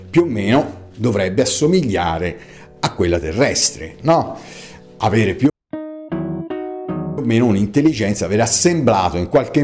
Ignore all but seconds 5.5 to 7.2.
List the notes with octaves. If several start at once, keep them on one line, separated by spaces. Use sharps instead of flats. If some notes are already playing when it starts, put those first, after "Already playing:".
D#4
E2 D#3 F#3 E4
D#4 F#4
E2 D#3 F#3 D#4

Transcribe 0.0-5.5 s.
più o meno dovrebbe assomigliare a quella terrestre, no? Avere più